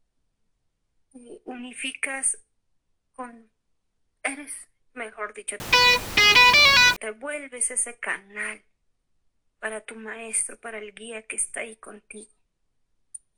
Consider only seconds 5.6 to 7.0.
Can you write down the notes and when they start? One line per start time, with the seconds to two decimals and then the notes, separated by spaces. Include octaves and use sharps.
5.74 B4
6.18 G#4
6.36 B4
6.54 D5
6.65 C#5
6.77 B4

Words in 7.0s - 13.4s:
te vuelves ese canal para tu maestro, para el guía que está ahí contigo.